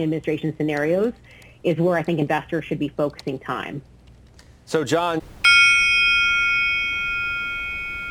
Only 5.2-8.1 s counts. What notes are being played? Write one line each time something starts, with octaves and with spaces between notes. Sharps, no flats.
F6 C#7 D#7